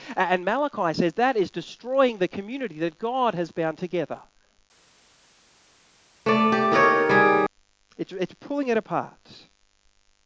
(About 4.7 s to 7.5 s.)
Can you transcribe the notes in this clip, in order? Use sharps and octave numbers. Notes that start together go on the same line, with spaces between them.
A3 D5
G4
D#3 D#4 A#4 C#5
G3 G#4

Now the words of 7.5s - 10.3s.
It's, it's pulling it apart.